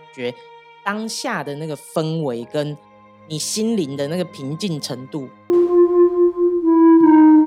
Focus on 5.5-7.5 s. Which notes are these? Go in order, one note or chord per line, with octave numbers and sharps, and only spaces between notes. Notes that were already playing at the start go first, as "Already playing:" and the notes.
Already playing: F4
E4
D#4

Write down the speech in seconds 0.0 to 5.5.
觉当下的那个氛围，跟你心灵的那个平静程度